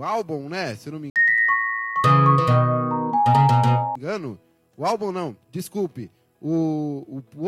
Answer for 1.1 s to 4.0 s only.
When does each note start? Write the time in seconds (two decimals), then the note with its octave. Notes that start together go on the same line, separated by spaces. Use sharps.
1.16 A#6
1.28 B6
1.38 A#6
1.49 C#6
1.96 C#6
2.04 C#3 E3 D#6
2.26 C#6
2.38 E3
2.47 B2 D#3
2.91 A#5
3.13 G#5
3.26 B2 G#5
3.34 C#3 A#5
3.49 B2
3.63 B2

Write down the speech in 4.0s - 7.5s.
engano. O Albon não, desculpe. O, o, o